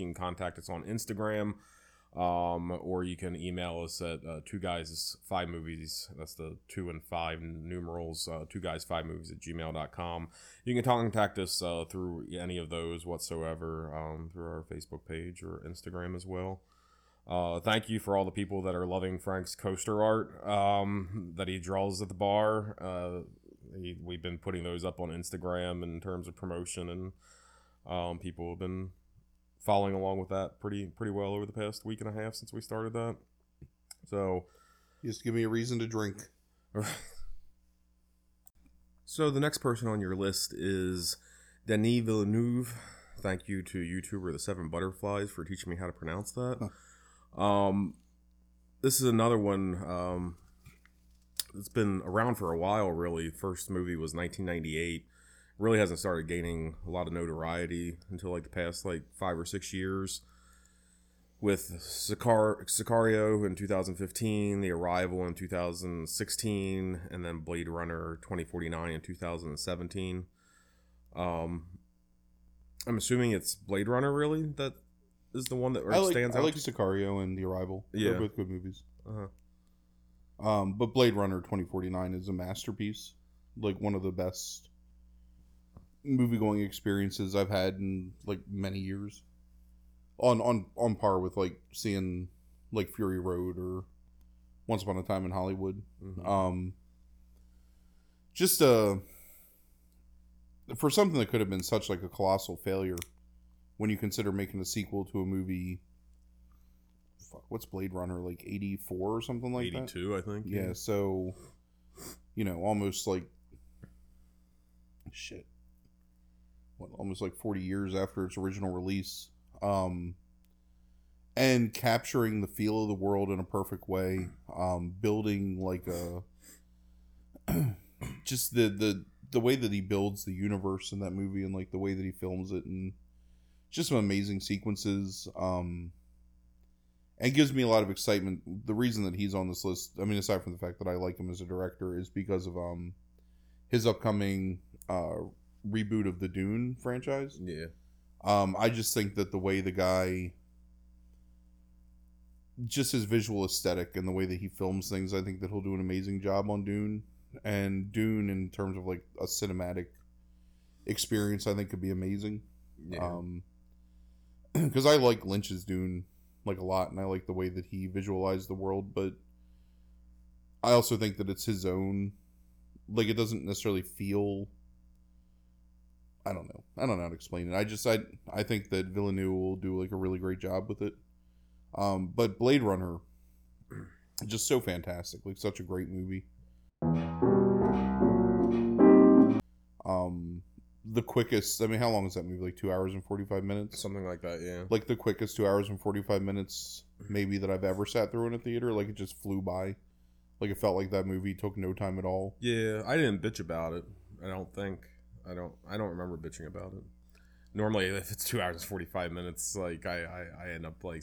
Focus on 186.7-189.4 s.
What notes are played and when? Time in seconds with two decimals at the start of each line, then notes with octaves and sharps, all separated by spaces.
186.82 E2
187.22 B2 G3
187.61 C2
188.00 A#2 F#3
188.39 A#2
188.78 G3 C4 D#4 G4
189.17 A2